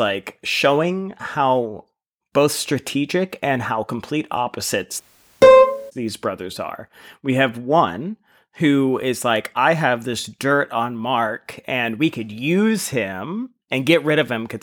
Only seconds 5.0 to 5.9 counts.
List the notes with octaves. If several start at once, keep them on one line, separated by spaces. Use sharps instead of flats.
C5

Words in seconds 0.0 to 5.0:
like showing how both strategic and how complete opposites